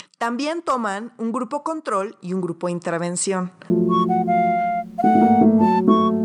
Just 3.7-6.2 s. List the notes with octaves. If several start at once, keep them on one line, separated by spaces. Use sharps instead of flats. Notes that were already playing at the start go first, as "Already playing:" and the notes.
Already playing: F3 F#3 A3
C#6
F#5
F5
F5
A3 F#5
A3
A#3
A3
F#3 A5
A3 C#6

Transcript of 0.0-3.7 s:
También toman un grupo control y un grupo intervención.